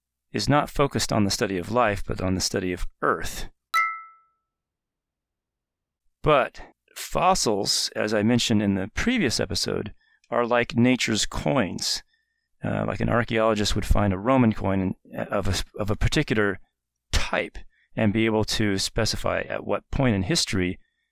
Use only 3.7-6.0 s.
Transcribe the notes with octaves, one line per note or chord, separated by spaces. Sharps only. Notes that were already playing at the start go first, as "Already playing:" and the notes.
E6 B6 C7